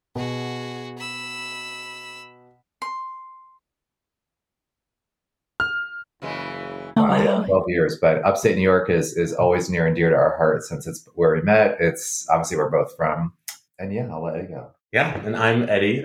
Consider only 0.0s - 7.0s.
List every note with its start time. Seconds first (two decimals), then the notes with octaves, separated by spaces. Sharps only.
0.16 B2 F#4 G#4
0.98 B5 E6
2.82 C6
5.60 F6
6.22 F#1 C#3 E3 G#3